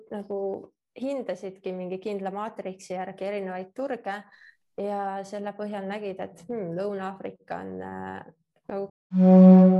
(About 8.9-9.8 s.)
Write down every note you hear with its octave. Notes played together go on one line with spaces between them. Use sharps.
F#3